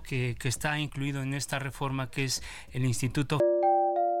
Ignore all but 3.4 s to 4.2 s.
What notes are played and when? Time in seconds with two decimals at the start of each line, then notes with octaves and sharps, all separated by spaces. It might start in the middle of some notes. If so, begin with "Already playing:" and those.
Already playing: F4 D5
3.63 G5
3.96 F5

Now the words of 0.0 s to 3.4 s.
que, que, está incluido en esta reforma, que es el Instituto